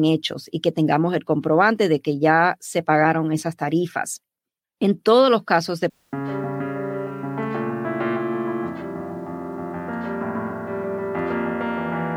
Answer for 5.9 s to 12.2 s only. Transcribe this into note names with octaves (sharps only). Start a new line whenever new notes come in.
C#3
G3
C#3
C#3
G3
G3
G3
C#3
A3
A#2
A3
E4
A#2
A#2
A3
E4
F2
G3
F2
F2
F2
G3
F2
F2
A#3
G3
A2
A2
A2
G3
G3
G3
F2
A#3
F2
A#3
E3
E3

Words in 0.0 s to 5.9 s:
hechos y que tengamos el comprobante de que ya se pagaron esas tarifas en todos los casos de